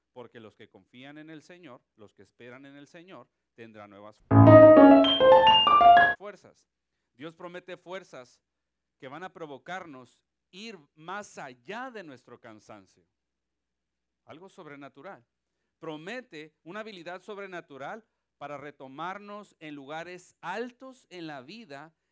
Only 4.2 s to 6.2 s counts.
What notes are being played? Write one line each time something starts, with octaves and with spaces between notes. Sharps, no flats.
A1
D#4
D#4
C#4
E5
G7
C5
A5
F7
D6
F5
G#6